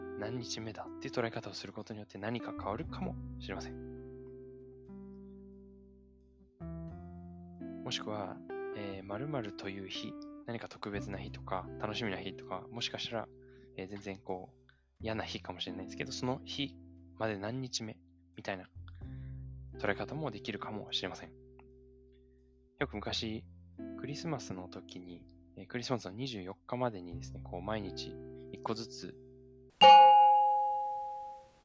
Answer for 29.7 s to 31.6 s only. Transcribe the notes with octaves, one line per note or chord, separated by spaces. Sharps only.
C5 G#5 F7